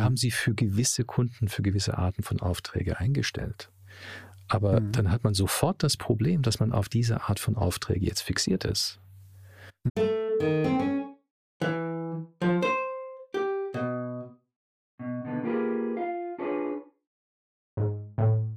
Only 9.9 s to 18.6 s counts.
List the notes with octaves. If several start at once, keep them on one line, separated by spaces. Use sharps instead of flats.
A3
D#3
C4
C#4
E3
F3
C5
G4
B2
B2
B2 D3 B3
A#3 F4 G4 G#4 B4
F4 F5
D4 F4 G#4 B4 C#5
G#2
A2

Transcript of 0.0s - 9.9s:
haben sie für gewisse Kunden, für gewisse Arten von Aufträge eingestellt. Aber mhm. dann hat man sofort das Problem, dass man auf diese Art von Aufträge jetzt fixiert ist. Mhm.